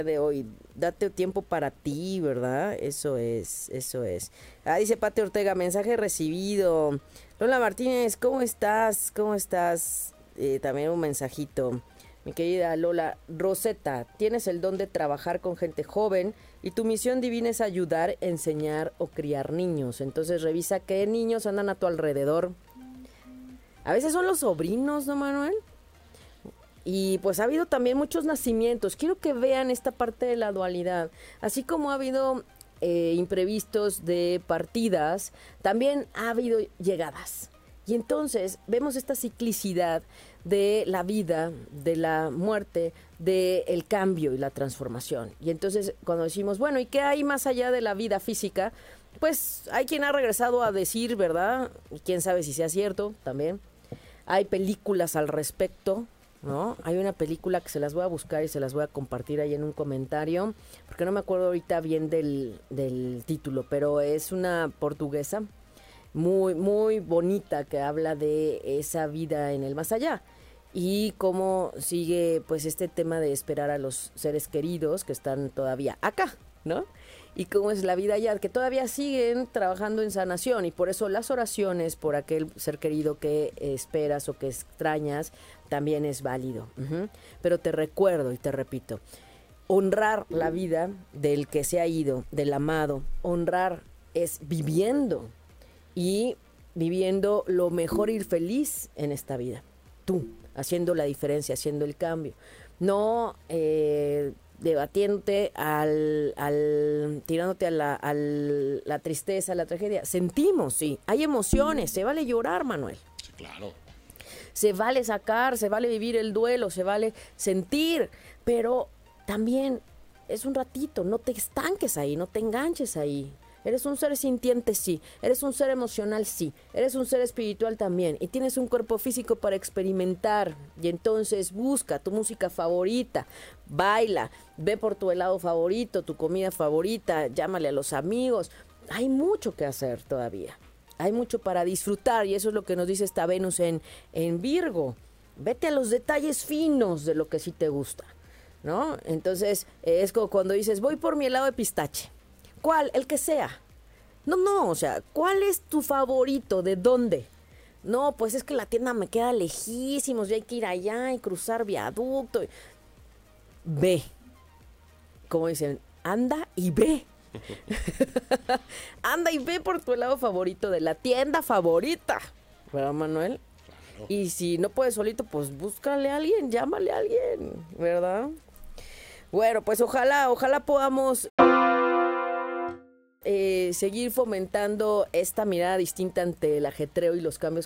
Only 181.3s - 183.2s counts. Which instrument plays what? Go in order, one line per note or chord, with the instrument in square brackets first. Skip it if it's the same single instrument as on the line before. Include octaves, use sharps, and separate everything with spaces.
[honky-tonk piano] C4 F4 B4 D6